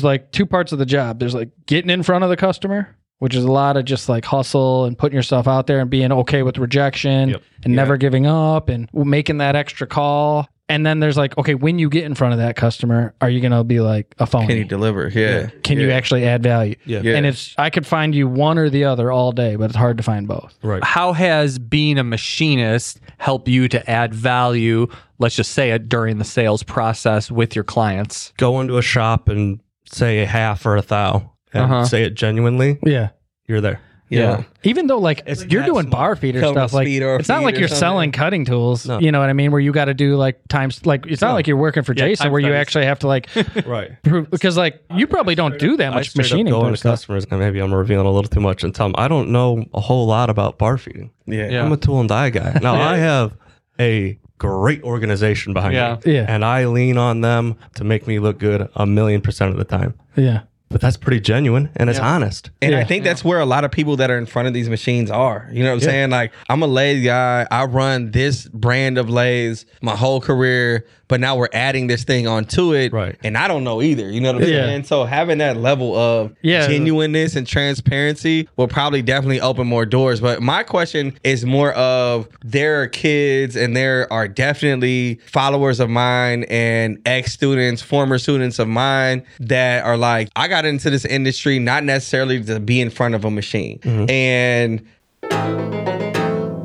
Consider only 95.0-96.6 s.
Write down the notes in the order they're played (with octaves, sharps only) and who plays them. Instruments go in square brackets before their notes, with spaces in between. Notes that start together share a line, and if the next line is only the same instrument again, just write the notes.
[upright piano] A4
[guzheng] A2 E3 C4 D#4 [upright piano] G#4
[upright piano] E4
A3
G#3
F#3
G#3
[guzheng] F#2 E3 C4 D#4 [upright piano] A3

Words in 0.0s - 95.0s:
like two parts of the job. There's like getting in front of the customer, which is a lot of just like hustle and putting yourself out there and being okay with rejection and never giving up and making that extra call. And then there's like, okay, when you get in front of that customer, are you gonna be like a phone? Can he deliver? Yeah. Can you actually add value? Yeah. Yeah. And it's I could find you one or the other all day, but it's hard to find both. Right. How has being a machinist help you to add value? Let's just say it during the sales process with your clients. Go into a shop and say a half or a thou and Uh-huh. say it genuinely, Yeah. you're there. Yeah. Even though like It's you're doing bar feeder stuff, like speed it's not like you're something. selling cutting tools. No. You know what I mean? Where you got to do like times like it's not like you're working for Yeah, Jason time where you actually have to like Right. prove because like you probably don't do that much straight machining. go type into stuff. customers and maybe I'm revealing a little too much and tell them I don't know a whole lot about bar feeding. Yeah. Yeah. I'm a tool and die guy. Now I have a great organization behind Yeah. me. Yeah. And I lean on them to make me look good a million percent of the time. Yeah. But that's pretty genuine and it's honest. And I Yeah. think that's where a lot of people that are in front of these machines are. You know what I'm saying? Like, I'm a lathe guy. I run this brand of lathes my whole career, but now we're adding this thing onto it. Right. And I don't know either. You know what I'm Yeah. saying? So having that level of Yeah. genuineness and transparency will probably definitely open more doors. But my question is more of there are kids and there are definitely followers of mine and ex students, former students of mine that are like, I got into this industry not necessarily to be in front of a machine. Mm-hmm. And